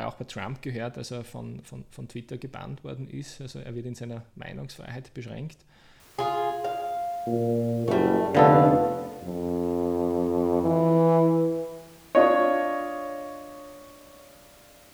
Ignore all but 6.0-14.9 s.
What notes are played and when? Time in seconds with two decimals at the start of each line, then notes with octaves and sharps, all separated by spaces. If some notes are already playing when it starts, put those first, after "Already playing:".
6.18 F4 G#4
6.64 F5
7.27 A#2
7.88 F#1 G3 A3
8.35 F1 D3 A3 B3 F4 A4 F5
9.24 F2
10.62 E3
12.15 D4 F4 C#5 D#5